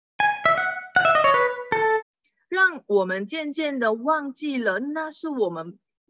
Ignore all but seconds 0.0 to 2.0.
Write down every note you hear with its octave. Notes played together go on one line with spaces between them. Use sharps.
G#5
E5
F#5
F#5
E5
D#5
C#5
B4
A4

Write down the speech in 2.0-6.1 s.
让我们渐渐的忘记了，那是我们